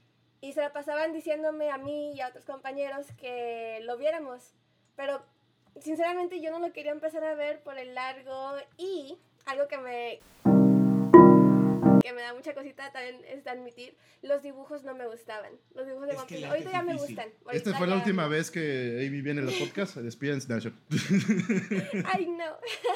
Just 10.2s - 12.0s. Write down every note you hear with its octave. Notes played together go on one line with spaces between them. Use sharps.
C3 D#3 G3
C3 D#3 G3 F4
C3 D#3 G3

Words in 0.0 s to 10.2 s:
Y se la pasaban diciéndome a mí y a otros compañeros que lo viéramos. Pero sinceramente yo no lo quería empezar a ver por el largo y algo que me,